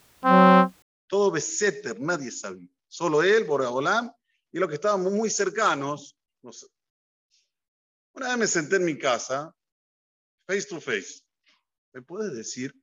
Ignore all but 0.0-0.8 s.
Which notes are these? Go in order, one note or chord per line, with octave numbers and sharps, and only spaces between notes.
F#3 C4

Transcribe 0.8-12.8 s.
Todo beseter, nadie sabía. Solo él, Boragolam, y los que estábamos muy cercanos. No. Una vez me senté en mi casa, face to face. ¿Me puedes decir